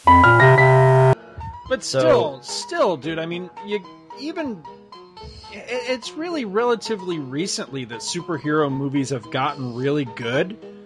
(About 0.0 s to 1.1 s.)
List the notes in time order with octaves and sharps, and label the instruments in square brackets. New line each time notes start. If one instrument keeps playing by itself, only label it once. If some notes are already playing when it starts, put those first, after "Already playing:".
[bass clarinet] F2 [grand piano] B5
[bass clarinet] A#2 [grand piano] F6
[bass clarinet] C3 [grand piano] A#6
[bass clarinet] C3 [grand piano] B6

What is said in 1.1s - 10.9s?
But So- still, still, dude. I mean, you even it's really relatively recently that superhero movies have gotten really good.